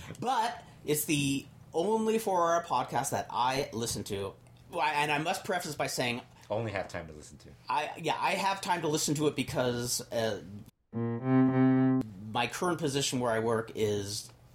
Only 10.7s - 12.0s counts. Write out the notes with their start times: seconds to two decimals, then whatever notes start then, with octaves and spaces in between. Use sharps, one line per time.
10.94 A#2
11.23 C3
11.51 C3